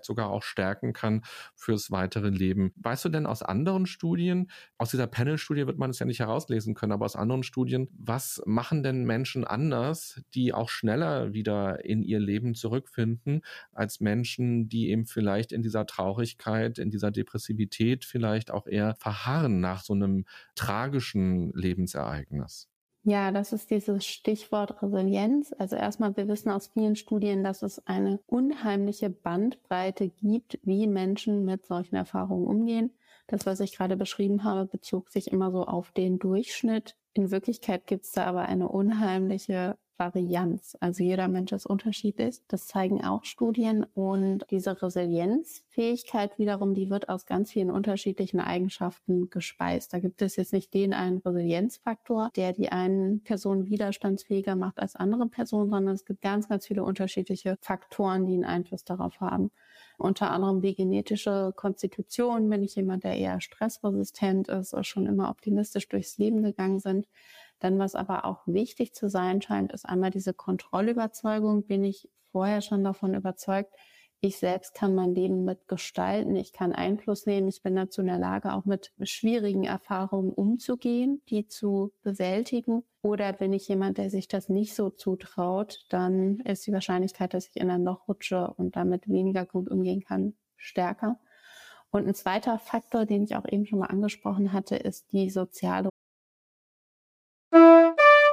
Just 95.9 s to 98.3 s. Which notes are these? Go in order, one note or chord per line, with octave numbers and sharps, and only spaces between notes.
E4
D5